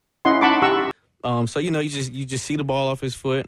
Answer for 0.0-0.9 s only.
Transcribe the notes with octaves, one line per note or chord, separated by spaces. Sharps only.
C#4 E4 D#5 F#5 C6
D#4 F#5 A5 B5 C#6 D6
G4 F#5 A#5 C#6 E6